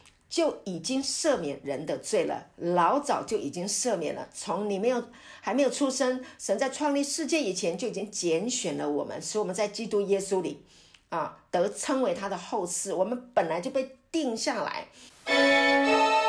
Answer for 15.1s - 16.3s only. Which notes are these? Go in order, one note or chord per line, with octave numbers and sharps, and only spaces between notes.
C#4 B4 E5 A6 C#7
A4 D#5 E6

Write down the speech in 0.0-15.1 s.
就已经赦免人的罪了，老早就已经赦免了。从你没有还没有出生，神在创立世界以前就已经拣选了我们，使我们在基督耶稣里啊得称为他的后嗣。我们本来就被定下来